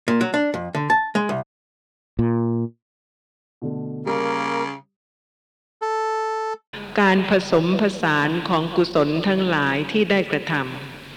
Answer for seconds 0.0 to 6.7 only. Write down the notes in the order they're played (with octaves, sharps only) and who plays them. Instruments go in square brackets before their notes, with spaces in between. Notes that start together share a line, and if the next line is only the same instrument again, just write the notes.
[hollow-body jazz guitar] A#2
F#3
D4
F2
D3
A5
G#3
C2
[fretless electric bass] A#2
[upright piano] B2 D3 A3
[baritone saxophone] C#3 [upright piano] G3 [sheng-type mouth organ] A#3 A#4
[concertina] A4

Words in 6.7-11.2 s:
การผสมผสานของกุศลทั้งหลายที่ได้กระทำ